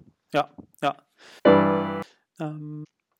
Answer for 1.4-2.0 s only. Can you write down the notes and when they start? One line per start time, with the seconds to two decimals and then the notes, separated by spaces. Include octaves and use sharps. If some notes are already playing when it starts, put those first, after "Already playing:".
1.45 G2 E3 B4 D5